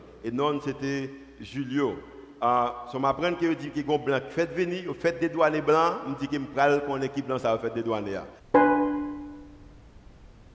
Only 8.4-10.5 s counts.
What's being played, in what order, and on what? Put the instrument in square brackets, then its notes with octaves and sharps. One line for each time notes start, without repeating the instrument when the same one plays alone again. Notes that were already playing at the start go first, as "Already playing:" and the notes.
[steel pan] D4 B4 G#5 C6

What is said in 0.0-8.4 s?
Et non, c'était Julio. Ah, so m'apprendre que dit que gon blanc faites venir, faites des douanes blancs, me dit que me pral qu'on équipe blanc ça fait des douanes là.